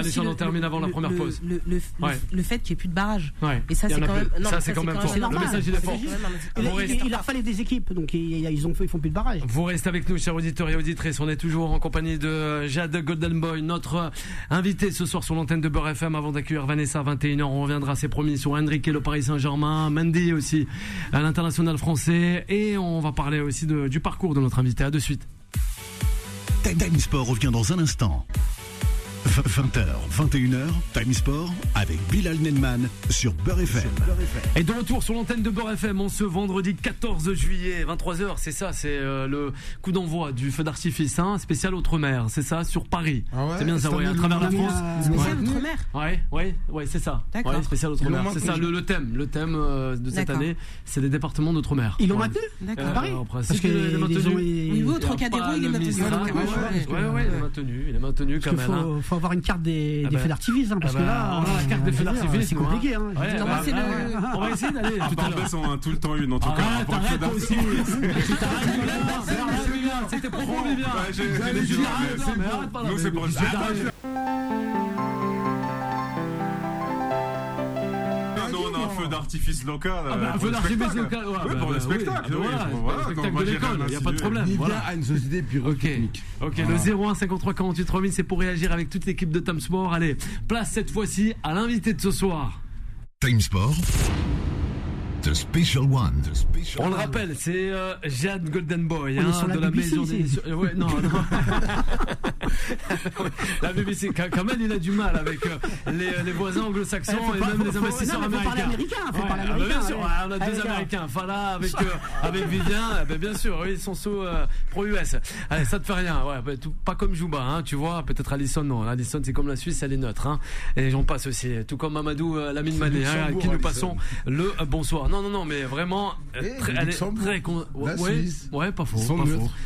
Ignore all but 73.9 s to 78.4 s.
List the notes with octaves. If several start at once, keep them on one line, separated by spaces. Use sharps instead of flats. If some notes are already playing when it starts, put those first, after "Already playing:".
C4
G5
C4 A5
A3 A5
G3 A5
C3 C6
G3 C6
C3 C6
A5
C3
G5
C3 A5
C6
E3 A5
G3 G5
E4 G5
C6
C4 A5
G5
C3 E5
C3 E5
C3 D5
E5
G3
G5
G3
E5